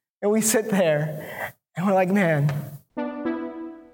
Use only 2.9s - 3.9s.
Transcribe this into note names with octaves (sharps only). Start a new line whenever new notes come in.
B3 D4
B3 E4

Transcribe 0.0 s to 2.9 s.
And we sit there and we're like, man,